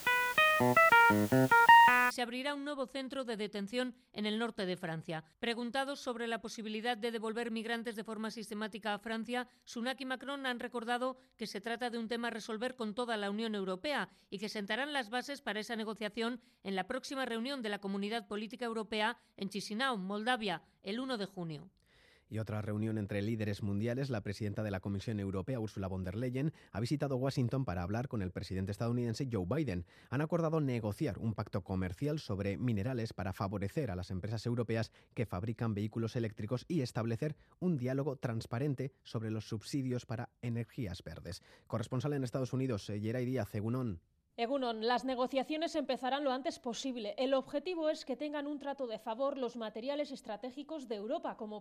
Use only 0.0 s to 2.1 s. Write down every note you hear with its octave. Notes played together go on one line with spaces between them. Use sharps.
B4
D#5
B2
E5
A#4
G#2
C3
A#4
A#5
B3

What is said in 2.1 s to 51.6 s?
se abrirá un nuevo centro de detención en el norte de Francia. Preguntados sobre la posibilidad de devolver migrantes de forma sistemática a Francia, Sunak y Macron han recordado que se trata de un tema a resolver con toda la Unión Europea y que sentarán las bases para esa negociación en la próxima reunión de la Comunidad Política Europea en Chisinau, Moldavia, el 1 de junio. Y otra reunión entre líderes mundiales, la presidenta de la Comisión Europea, Ursula von der Leyen, ha visitado Washington para hablar con el presidente estadounidense Joe Biden. Han acordado negociar un pacto comercial sobre minerales para favorecer a las empresas europeas que fabrican vehículos eléctricos y establecer un diálogo transparente sobre los subsidios para energías verdes. Corresponsal en Estados Unidos, Yeray Díaz, Egunon. Egunon, las negociaciones empezarán lo antes posible. El objetivo es que tengan un trato de favor los materiales estratégicos de Europa, como